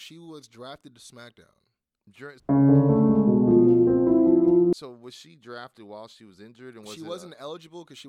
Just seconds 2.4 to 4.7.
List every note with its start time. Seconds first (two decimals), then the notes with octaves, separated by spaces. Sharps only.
2.49 C#3
2.69 D3
2.89 A3
3.08 G#3
3.27 B2
3.47 F3
3.67 F3
3.87 C4
4.07 E4
4.26 F3
4.46 F3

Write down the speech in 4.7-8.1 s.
So was she drafted while she was injured, and was she wasn't eligible because she